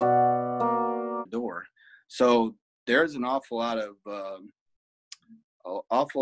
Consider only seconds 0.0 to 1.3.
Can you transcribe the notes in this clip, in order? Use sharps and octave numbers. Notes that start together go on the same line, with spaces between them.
B2 D5 F#5
A#3